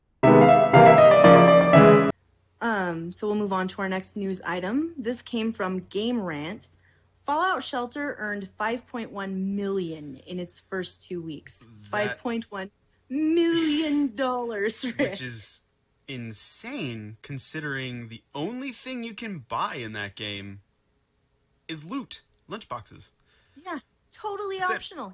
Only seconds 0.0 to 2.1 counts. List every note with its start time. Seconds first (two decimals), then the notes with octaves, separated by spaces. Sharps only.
0.23 C3 D#3 G#3 B3 E5
0.41 F5
0.48 E5
0.73 C3 E3 G3 A#3 F5
0.86 E5
0.98 D#5
1.11 D5
1.23 C#3 F3 A#3 D5
1.36 D5
1.48 D5
1.61 D5
1.73 C#3 E3 G#3 E5